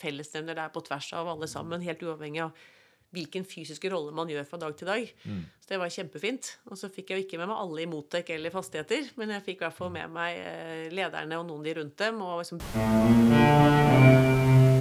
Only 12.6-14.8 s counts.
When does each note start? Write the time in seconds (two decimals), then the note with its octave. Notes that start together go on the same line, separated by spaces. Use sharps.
12.74 A2
13.01 A#2
13.30 D3
13.57 D3
13.85 C3
14.41 C3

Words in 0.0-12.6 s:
fellesnevner det er på tvers av alle sammen, helt uavhengig av hvilken fysiske rolle man gjør fra dag til dag. Så det var kjempefint. Og så fikk jeg jo ikke med meg alle i Motec eller fastigheter, men jeg fikk i hvert fall med meg eh, lederne og noen de rundt dem, og liksom